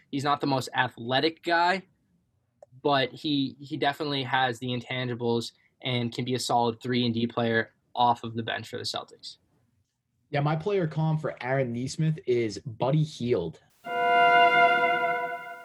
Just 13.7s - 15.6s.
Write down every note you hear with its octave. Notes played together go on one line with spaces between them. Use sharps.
B4 F5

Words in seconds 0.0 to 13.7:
He's not the most athletic guy, but he he definitely has the intangibles and can be a solid three and D player off of the bench for the Celtics. Yeah, my player comp for Aaron Nesmith is Buddy Hield.